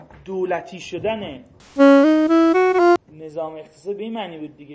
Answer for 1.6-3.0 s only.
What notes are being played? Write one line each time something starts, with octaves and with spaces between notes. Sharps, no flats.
C#4
D#4
E4
F#4
F#4
F4